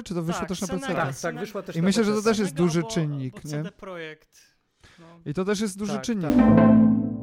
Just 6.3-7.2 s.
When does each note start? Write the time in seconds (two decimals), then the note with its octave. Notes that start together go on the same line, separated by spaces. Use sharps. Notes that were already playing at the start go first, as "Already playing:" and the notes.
Already playing: B1 B3 D4
6.39 A3 C4
6.48 A2 E3
6.57 A3 C4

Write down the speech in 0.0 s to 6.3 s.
Czy to wyszło tak, też na PC? Tak, tak, wyszła też I myślę, że to też jest duży czynnik. Bo, bo nie? Projekt. No. I to też jest duży tak, czynnik.